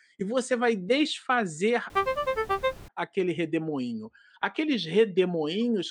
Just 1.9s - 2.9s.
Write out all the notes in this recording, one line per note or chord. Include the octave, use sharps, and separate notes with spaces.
G4
C5
D5
C5
A4
G4
C5